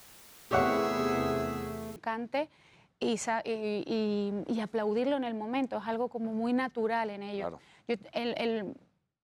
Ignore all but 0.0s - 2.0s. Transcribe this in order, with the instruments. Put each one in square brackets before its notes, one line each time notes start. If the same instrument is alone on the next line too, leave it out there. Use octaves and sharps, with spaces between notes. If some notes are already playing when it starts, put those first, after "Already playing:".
[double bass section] E2 C3 [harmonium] A3 [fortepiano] G4 C#5 F#5 [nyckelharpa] G#4 E5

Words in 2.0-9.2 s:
cante y, aplaudirlo en el momento, es algo como muy natural en ellos. Yo- el- el-